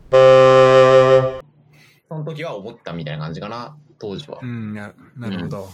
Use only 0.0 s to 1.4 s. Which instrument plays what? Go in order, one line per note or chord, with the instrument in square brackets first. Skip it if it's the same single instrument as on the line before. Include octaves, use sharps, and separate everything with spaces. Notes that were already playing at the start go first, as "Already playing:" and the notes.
[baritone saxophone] C3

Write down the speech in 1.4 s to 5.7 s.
その時は思ったみたいな感じかな、当時は。うん、ななるほど。